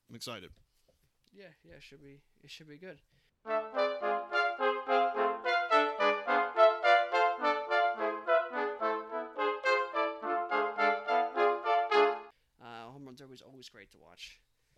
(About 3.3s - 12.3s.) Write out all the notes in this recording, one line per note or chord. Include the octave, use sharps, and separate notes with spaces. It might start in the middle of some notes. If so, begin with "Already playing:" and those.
A3 D4 A4 E5
C4 G#4 B4 D5
G#3 C4 F4 G#4 D5
F4 G#4 D5 F5
C4 G#4 C5
C4 G#4 C5 F5
A3 C4 F4 G#4
F4 B4 F5
D4 A4 E5
G#3 D4 G#4 B4 D5
B3 D4 G#4 C5 F5
F4 A4 E5
F4 B4 D5 F5
F4 A4 C5 F5
B3 D4 A4 D5
F4 A4 D5 F5
A3 E4 G#4 C5
F4 B4 E5
B3 D4 G#4
A3 E4 A4 C5 E5
B3 E4 A4
D4 G#4 C5
F4 G#4 C5
E4 A4 D5
A3 D4 F4 A4
A3 D4 G#4 C5 F5
G#3 D4 A4 D5 F5
B3 E4 A4 D5 F5
C4 F4 G#4 D5
F4 A4 D5 F5
A3 D4 F4 G#4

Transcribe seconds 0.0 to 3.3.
I'm excited. Yeah, yeah, it should be it should be good.